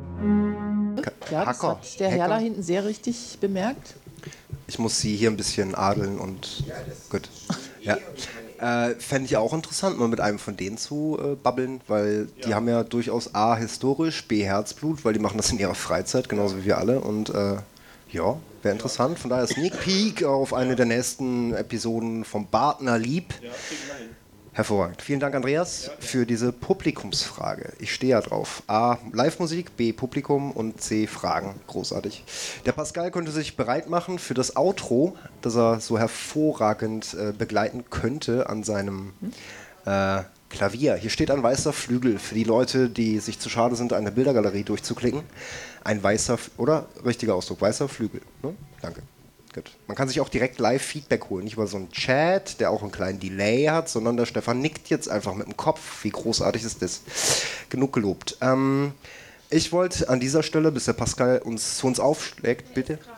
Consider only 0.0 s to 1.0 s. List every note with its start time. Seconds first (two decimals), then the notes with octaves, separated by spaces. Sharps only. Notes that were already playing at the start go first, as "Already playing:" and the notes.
Already playing: F2 C#3
0.19 G#3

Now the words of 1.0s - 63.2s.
Hacker. Ja, das Hacker. hat der Herr Hacker. da hinten sehr richtig bemerkt. Ich muss sie hier ein bisschen adeln und gut. Ja. Äh, Fände ich auch interessant, mal mit einem von denen zu äh, babbeln, weil die haben ja durchaus A, historisch, B, Herzblut, weil die machen das in ihrer Freizeit, genauso wie wir alle. Und äh, ja, wäre interessant. Von daher Sneak Peek auf eine der nächsten Episoden vom Bartner Lieb. Ja. Hervorragend. Vielen Dank, Andreas, für diese Publikumsfrage. Ich stehe ja drauf. A. Live-Musik, B. Publikum und C. Fragen. Großartig. Der Pascal könnte sich bereit machen für das Outro, das er so hervorragend äh, begleiten könnte an seinem äh, Klavier. Hier steht ein weißer Flügel für die Leute, die sich zu schade sind, eine Bildergalerie durchzuklicken. Ein weißer, oder? Richtiger Ausdruck, weißer Flügel. Ne? Danke. Gut. Man kann sich auch direkt live Feedback holen, nicht über so einen Chat, der auch einen kleinen Delay hat, sondern der Stefan nickt jetzt einfach mit dem Kopf. Wie großartig ist das? Genug gelobt. Ähm, ich wollte an dieser Stelle, bis der Pascal uns zu uns aufschlägt, bitte.